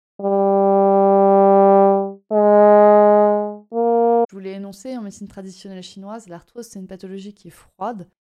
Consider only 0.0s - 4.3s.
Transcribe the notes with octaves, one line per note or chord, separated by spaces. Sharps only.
G3
G#3
A#3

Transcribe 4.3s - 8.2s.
Je vous l'ai énoncé, en médecine traditionnelle chinoise, l'arthrose c'est une pathologie qui est froide